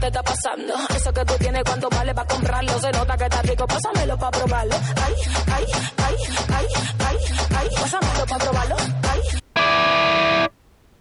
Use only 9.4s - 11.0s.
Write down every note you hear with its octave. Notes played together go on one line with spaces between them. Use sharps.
E4 D5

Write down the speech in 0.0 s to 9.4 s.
te está pasando. Eso que tú tienes, cuánto vale para comprarlo, se nota que está rico, pásamelo para probarlo. Ay, ay, ay, ay, ay, ay, pásamelo para probarlo. Ay,